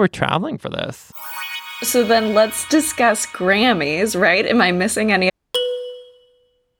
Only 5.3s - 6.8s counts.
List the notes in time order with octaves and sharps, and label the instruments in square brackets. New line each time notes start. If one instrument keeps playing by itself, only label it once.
[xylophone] B4 F#7